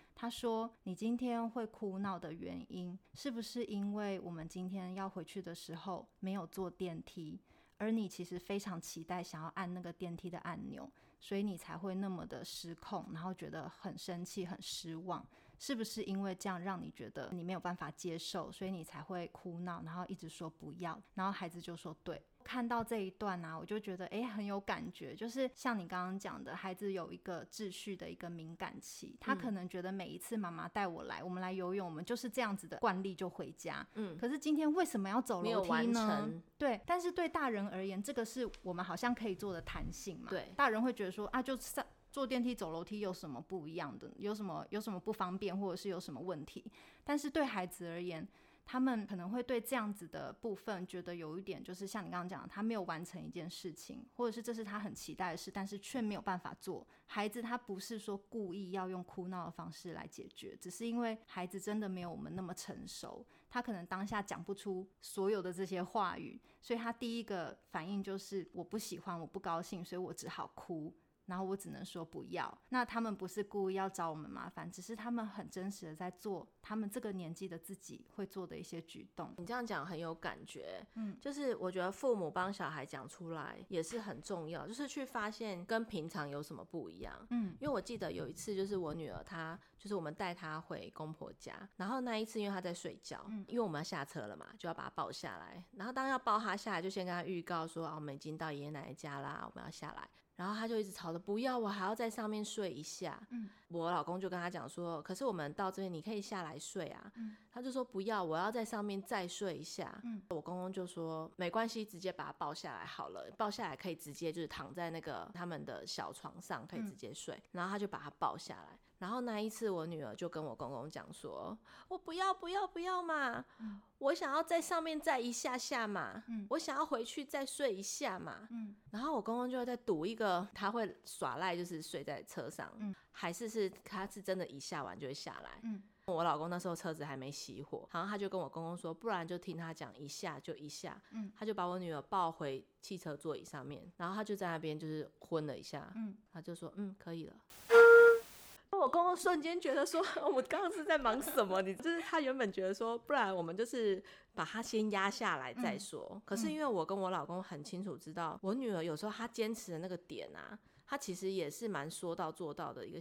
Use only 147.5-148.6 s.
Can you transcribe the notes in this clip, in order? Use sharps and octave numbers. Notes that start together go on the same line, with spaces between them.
A#4